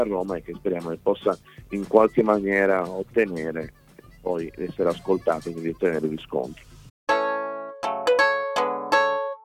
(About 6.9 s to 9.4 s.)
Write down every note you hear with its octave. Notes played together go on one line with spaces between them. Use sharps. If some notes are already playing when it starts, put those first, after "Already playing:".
E3 A3 C#4 A4 C#5
C#3 F#3 A3
B4
A4 C#5
D3 G#3 B3
A4 C#5